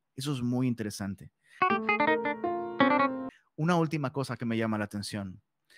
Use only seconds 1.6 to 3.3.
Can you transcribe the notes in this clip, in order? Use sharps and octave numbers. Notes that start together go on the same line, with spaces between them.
F#4
A3 G4
G#4
D4
D#4 A#4
D4
F4
C4 C#4
D4
C#4